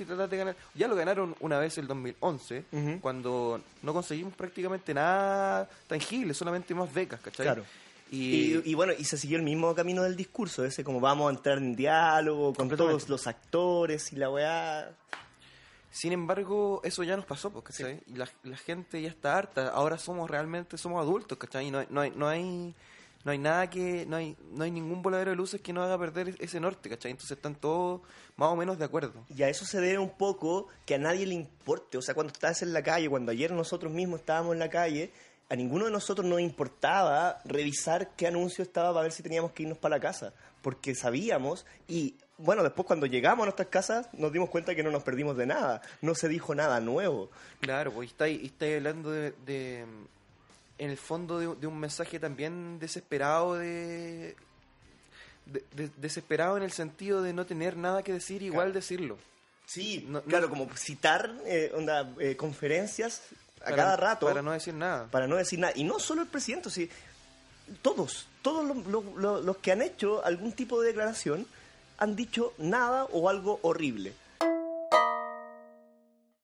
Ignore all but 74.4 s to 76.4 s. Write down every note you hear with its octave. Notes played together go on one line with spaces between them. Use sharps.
E4
A#3 D#5 B5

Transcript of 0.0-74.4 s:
tratar de ganar. Ya lo ganaron una vez el 2011, Ujú. cuando no conseguimos prácticamente nada tangible, solamente más becas, ¿cachai? Claro. Y, Y, y bueno, y se siguió el mismo camino del discurso, ese como vamos a entrar en diálogo con todos los actores y la weá. Sin embargo, eso ya nos pasó. Y la, la gente ya está harta. Ahora somos realmente somos adultos, ¿cachai? Y no hay, no hay, no hay, no hay nada que, no hay, no hay ningún voladero de luces que nos haga perder ese norte, ¿cachai? Entonces están todos más o menos de acuerdo. Y a eso se debe un poco que a nadie le importe. O sea, cuando estás en la calle, cuando ayer nosotros mismos estábamos en la calle, a ninguno de nosotros nos importaba revisar qué anuncio estaba para ver si teníamos que irnos para la casa. Porque sabíamos y, bueno, después cuando llegamos a nuestras casas nos dimos cuenta que no nos perdimos de nada. No se dijo nada nuevo. Claro, pues y estáis, y estáis hablando de, de, en el fondo de, de un mensaje también desesperado de, de- de- desesperado en el sentido de no tener nada que decir, igual Claro. decirlo. Sí, No- claro, no- como citar eh, onda, eh, conferencias a Para- cada rato. Para no decir nada. para no decir nada. Y no solo el presidente, sí, todos, todos los- los que han hecho algún tipo de declaración han dicho nada o algo horrible.